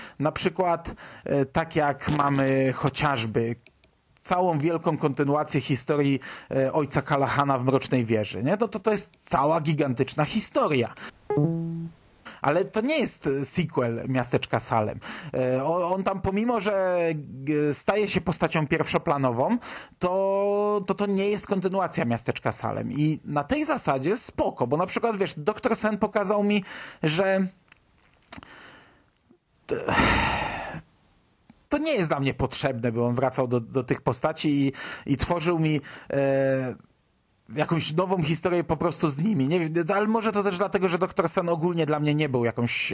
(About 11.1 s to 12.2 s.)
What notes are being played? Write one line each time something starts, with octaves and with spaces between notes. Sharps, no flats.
G#4
D3
E3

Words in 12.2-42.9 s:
Ale to nie jest sequel Miasteczka Salem. E, on, on tam pomimo, że staje się postacią pierwszoplanową, to, to to nie jest kontynuacja Miasteczka Salem. I na tej zasadzie spoko, bo na przykład wiesz, Doktor Sen pokazał mi, że to nie jest dla mnie potrzebne, by on wracał do, do tych postaci i, i tworzył mi e, jakąś nową historię po prostu z nimi. Nie ale może to też dlatego, że Doktor Stan ogólnie dla mnie nie był jakąś